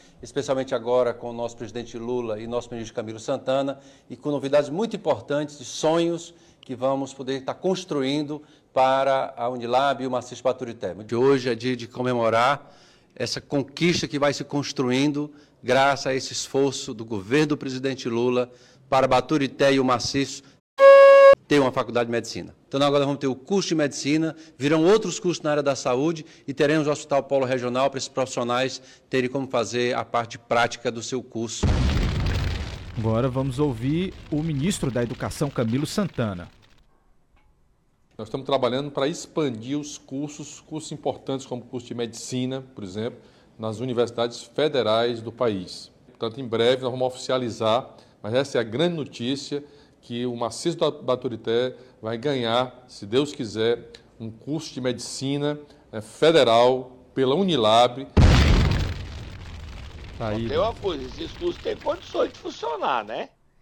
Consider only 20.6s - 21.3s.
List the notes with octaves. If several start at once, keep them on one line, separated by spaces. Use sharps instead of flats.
C#5